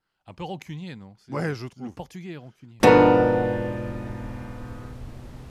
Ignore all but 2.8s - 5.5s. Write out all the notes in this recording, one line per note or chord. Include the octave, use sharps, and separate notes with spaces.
G#2 B2 F3 B3 D4 A#4 B4